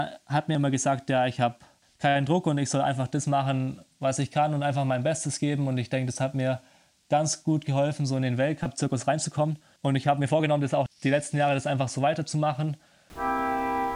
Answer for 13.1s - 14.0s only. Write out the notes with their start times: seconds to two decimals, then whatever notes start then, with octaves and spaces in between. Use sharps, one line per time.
13.17 A#3 C4 E4 G4 G5